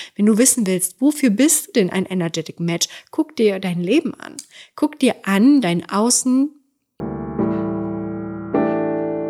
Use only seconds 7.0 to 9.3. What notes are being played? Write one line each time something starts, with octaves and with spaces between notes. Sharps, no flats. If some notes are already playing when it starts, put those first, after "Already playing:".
Already playing: D2 C3 E3 G3 A#3
A2 E3 G3
E3 A3 D4 G4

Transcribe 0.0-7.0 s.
wenn du wissen willst, wofür bist du denn ein Energetic Match, guck dir dein Leben an. Guck dir an, dein Außen,